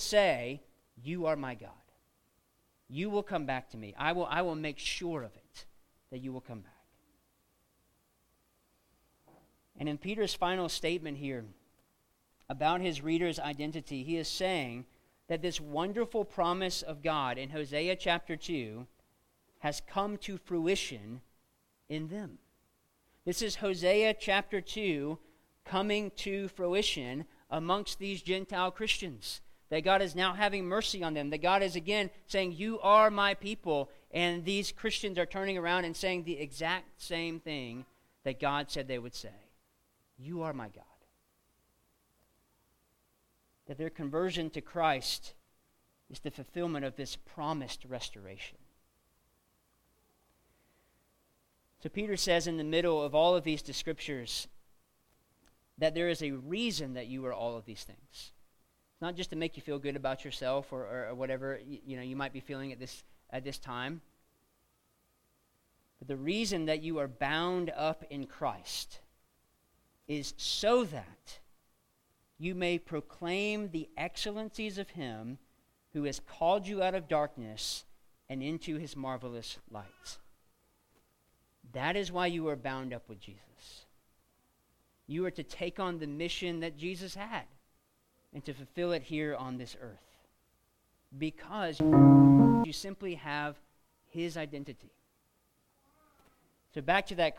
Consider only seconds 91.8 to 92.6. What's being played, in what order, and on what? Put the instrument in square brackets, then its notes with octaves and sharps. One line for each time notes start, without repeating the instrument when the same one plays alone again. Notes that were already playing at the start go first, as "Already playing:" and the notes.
Already playing: [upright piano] D#3
C#3
A#3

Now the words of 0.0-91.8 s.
say, You are my God. You will come back to me. I will, I will make sure of it that you will come back. And in Peter's final statement here about his reader's identity, he is saying that this wonderful promise of God in Hosea chapter 2 has come to fruition in them. This is Hosea chapter 2 coming to fruition amongst these Gentile Christians. That God is now having mercy on them. That God is again saying, You are my people. And these Christians are turning around and saying the exact same thing that God said they would say You are my God that their conversion to Christ is the fulfillment of this promised restoration. So Peter says in the middle of all of these scriptures that there is a reason that you are all of these things. It's not just to make you feel good about yourself or, or, or whatever you, you know you might be feeling at this at this time. But the reason that you are bound up in Christ is so that you may proclaim the excellencies of him who has called you out of darkness and into his marvelous light. That is why you are bound up with Jesus. You are to take on the mission that Jesus had and to fulfill it here on this earth because